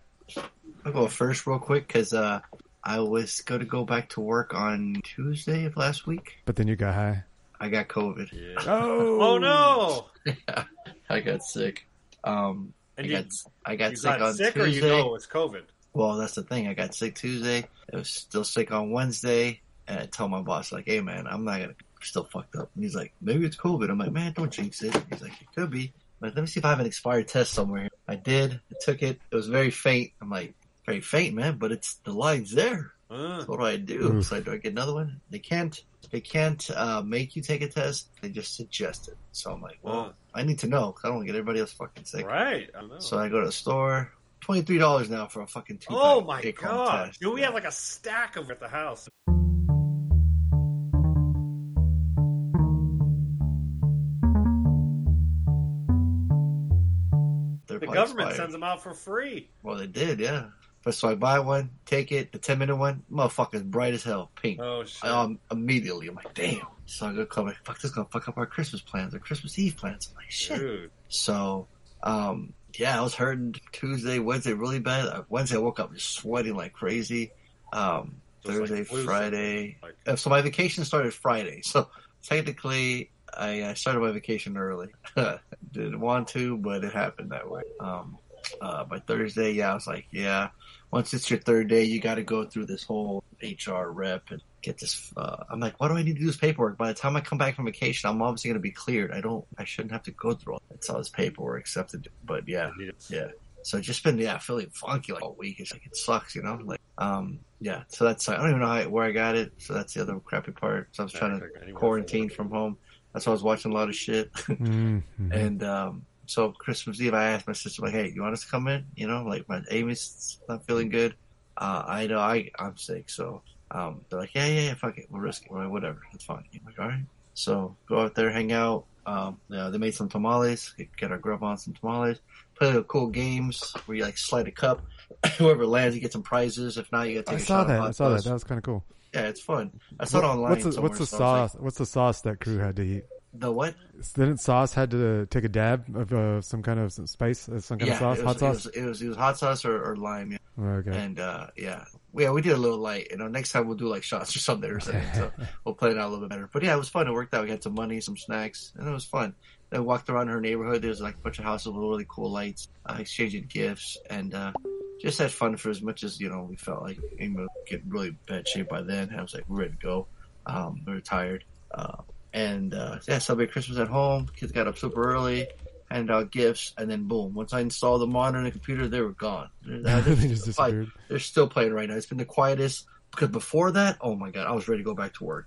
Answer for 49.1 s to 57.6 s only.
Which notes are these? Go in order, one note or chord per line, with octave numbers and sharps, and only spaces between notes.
D#2 F3
D3
D#2
D3
D#2 D3
D#3
D3
D3
D#2
D3
F3
D2 D#3
D3
D2
D3
D#2 A#3
G#3
A#3
D3
D#2
D3
F2 B3
D3
F2
D3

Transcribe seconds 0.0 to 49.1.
I'll go first real quick because uh, I was going to go back to work on Tuesday of last week. But then you got high. I got COVID. Oh. Oh no! I got sick. Um, And I you- got I got sick got on sick, Tuesday. or you know it's COVID. Well, that's the thing. I got sick Tuesday. I was still sick on Wednesday, and I told my boss like, "Hey, man, I'm not gonna I'm still fucked up." And he's like, "Maybe it's COVID." I'm like, "Man, don't jinx it." He's like, "It could be." But let me see if I have an expired test somewhere. I did. I took it. It was very faint. I'm like, very faint, man, but it's the line's there. Uh, So what do I do? Oof. So do I get another one? They can't. They can't uh, make you take a test. They just suggest it. So I'm like, well, Uh. I need to know 'cause I don't want to get everybody else fucking sick. right. I know. So I go to the store. Twenty three dollars now for a fucking two. oh my take-home god! test. Dude, we have like a stack of them at the house.